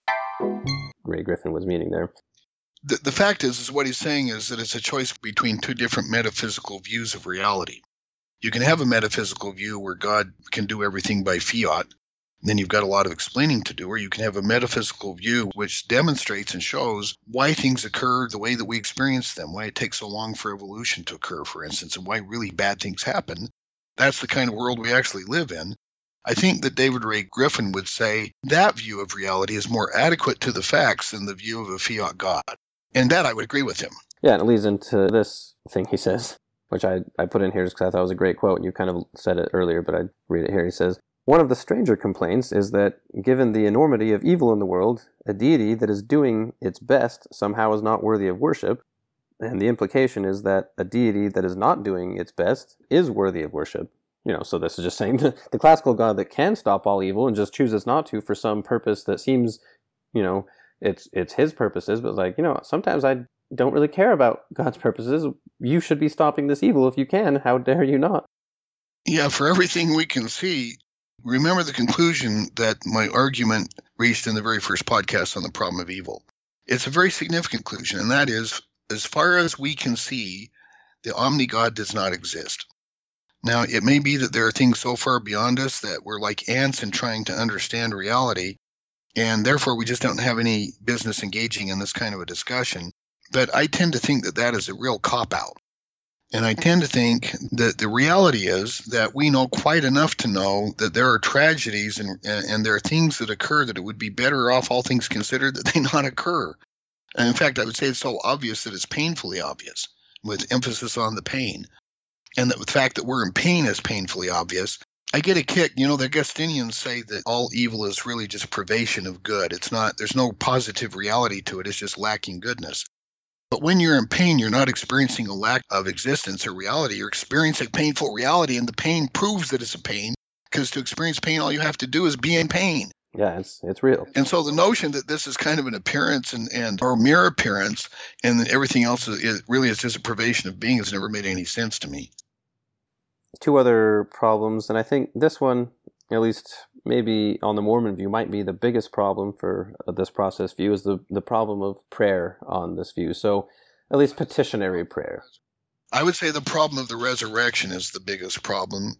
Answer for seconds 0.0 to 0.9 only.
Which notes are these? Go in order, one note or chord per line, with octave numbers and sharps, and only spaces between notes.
E5 G5 A5 B5 C6 D6
G#3 B3 E4 F#4
G#1 C#3 C#6 C7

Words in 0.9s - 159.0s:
Ray Griffin was meaning there. The, the fact is, is what he's saying is that it's a choice between two different metaphysical views of reality. You can have a metaphysical view where God can do everything by fiat, then you've got a lot of explaining to do, or you can have a metaphysical view which demonstrates and shows why things occur the way that we experience them, why it takes so long for evolution to occur, for instance, and why really bad things happen. That's the kind of world we actually live in. I think that David Ray Griffin would say that view of reality is more adequate to the facts than the view of a fiat God. And that I would agree with him. Yeah, and it leads into this thing he says, which I, I put in here because I thought was a great quote, and you kind of said it earlier, but I'd read it here. He says, one of the stranger complaints is that, given the enormity of evil in the world, a deity that is doing its best somehow is not worthy of worship, and the implication is that a deity that is not doing its best is worthy of worship. You know, so this is just saying the, the classical God that can stop all evil and just chooses not to for some purpose that seems, you know, it's it's his purposes, but like, you know, sometimes I don't really care about God's purposes. You should be stopping this evil if you can. How dare you not? Yeah, for everything we can see, Remember the conclusion that my argument reached in the very first podcast on the problem of evil. It's a very significant conclusion, and that is as far as we can see, the omni God does not exist. Now, it may be that there are things so far beyond us that we're like ants in trying to understand reality, and therefore we just don't have any business engaging in this kind of a discussion. But I tend to think that that is a real cop out. And I tend to think that the reality is that we know quite enough to know that there are tragedies and, and there are things that occur that it would be better off, all things considered, that they not occur. And in fact, I would say it's so obvious that it's painfully obvious, with emphasis on the pain. And that the fact that we're in pain is painfully obvious. I get a kick, you know, the Augustinians say that all evil is really just privation of good. It's not, there's no positive reality to it, it's just lacking goodness. But when you're in pain, you're not experiencing a lack of existence or reality. You're experiencing painful reality, and the pain proves that it's a pain. Because to experience pain, all you have to do is be in pain. Yeah, it's it's real. And so the notion that this is kind of an appearance and, and or mere appearance, and everything else is, really is just a privation of being has never made any sense to me. Two other problems, and I think this one, at least maybe on the Mormon view might be the biggest problem for uh, this process view is the, the problem of prayer on this view. So at least petitionary prayer. I would say the problem of the resurrection is the biggest problem.